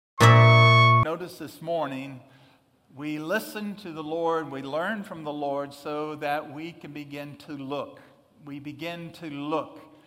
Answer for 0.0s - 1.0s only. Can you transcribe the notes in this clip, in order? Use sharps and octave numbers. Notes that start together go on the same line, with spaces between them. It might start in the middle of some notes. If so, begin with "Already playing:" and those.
A#2 D5 E5 C#6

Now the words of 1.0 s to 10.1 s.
notice this morning, we listen to the Lord, we learn from the Lord so that we can begin to look. We begin to look.